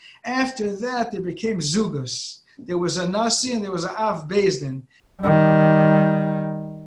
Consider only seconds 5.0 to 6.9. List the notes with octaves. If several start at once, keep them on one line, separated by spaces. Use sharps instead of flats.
D#3 G3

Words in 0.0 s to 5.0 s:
After that, there became Zugus. There was a Nasi and there was an Av Beis Din.